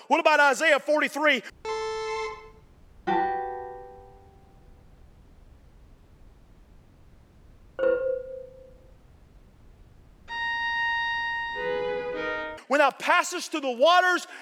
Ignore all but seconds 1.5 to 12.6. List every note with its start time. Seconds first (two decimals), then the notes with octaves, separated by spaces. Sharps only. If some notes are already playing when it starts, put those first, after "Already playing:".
1.65 A4 C6
3.07 F#4 G4 B4 A5
7.79 B4 C5
10.28 A#5
11.54 G#4 B4
12.13 D#4 A#4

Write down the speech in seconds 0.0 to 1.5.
What about Isaiah 43?